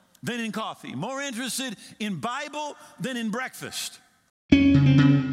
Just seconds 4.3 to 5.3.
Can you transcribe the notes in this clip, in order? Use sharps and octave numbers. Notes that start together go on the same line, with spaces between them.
F2 C#4
C#3
C4
C#3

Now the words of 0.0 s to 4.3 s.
than in coffee, more interested in Bible than in breakfast.